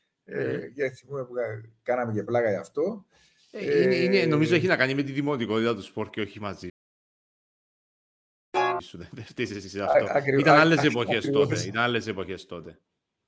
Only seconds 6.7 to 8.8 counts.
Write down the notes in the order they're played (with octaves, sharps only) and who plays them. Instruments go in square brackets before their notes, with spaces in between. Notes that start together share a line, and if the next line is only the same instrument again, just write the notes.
[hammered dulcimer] B2 F3 D6 [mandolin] D4 C#5 G#5 [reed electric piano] F#4